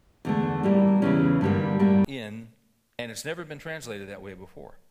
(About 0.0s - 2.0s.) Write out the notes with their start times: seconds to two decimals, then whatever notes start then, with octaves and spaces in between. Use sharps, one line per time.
0.25 E2 D3 A3
0.63 A2 G3 A#3
1.02 E2 C#3 E3 C#4
1.41 G2 D3 G3 A#3
1.79 A2 G3 A#3